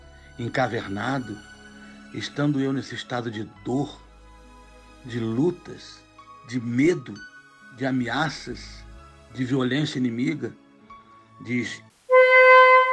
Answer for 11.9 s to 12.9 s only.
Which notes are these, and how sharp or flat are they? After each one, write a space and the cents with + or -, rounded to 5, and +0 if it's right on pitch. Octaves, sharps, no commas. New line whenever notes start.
C5 -35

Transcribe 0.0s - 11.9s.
encavernado, estando eu nesse estado de dor, de lutas, de medo, de ameaças, de violência inimiga, diz,